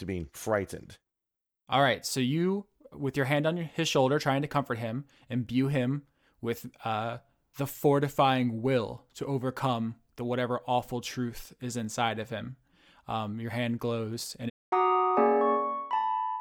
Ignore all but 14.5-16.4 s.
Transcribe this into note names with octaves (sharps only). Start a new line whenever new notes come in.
F#4 F#5 A#5 D6 D#6
A#3 C#4 G#4 D5 G#5
C#6
A5 B5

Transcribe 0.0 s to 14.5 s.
being frightened. All right, so you, with your hand on his shoulder, trying to comfort him, imbue him with uh, the fortifying will to overcome the whatever awful truth is inside of him. Um, your hand glows and